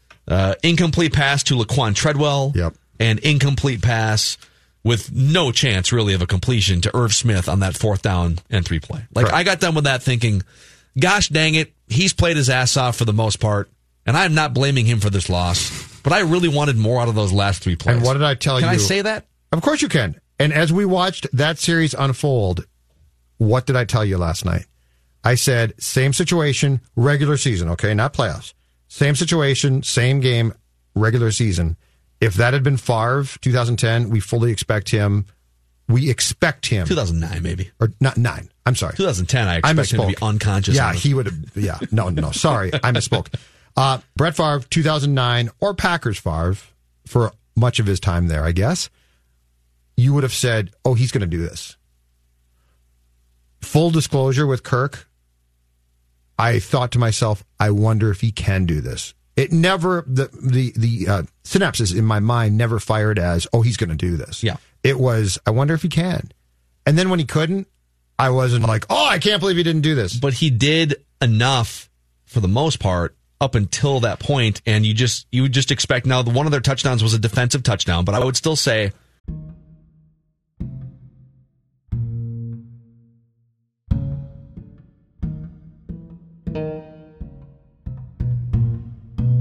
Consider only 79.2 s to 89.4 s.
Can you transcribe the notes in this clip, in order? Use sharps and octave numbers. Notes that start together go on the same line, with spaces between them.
D#3
C3
A#2
C#3
D3
D#3
E3
E3
D#3
C#3
C3
B2
A#2
B2